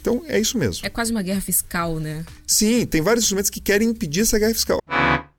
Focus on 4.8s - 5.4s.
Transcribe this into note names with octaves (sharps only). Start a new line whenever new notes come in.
D2 C#3 E3 B3 E4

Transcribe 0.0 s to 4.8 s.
Então é isso mesmo. É quase uma guerra fiscal, né? Sim, tem vários instrumentos que querem impedir essa guerra fiscal.